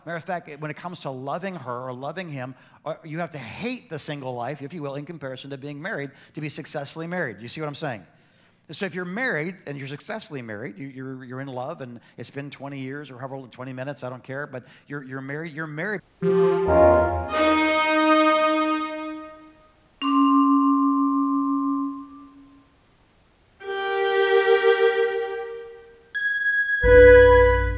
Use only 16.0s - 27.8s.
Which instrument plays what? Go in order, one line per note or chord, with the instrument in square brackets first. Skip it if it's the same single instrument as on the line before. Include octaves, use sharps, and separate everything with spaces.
[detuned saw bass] F3 [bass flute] G4
[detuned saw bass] E2 [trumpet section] C#4 F4 A#4 [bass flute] D#5
[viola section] D#4 D#5
[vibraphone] C#4 C6 D6
[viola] G4 A#4
[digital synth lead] G#6
[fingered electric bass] A#1 F#2 D4 [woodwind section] B4